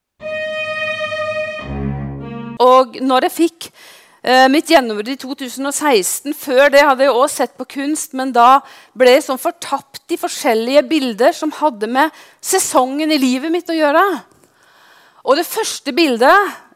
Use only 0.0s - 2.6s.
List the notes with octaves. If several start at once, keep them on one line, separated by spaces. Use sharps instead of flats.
D#5
C#2
A#3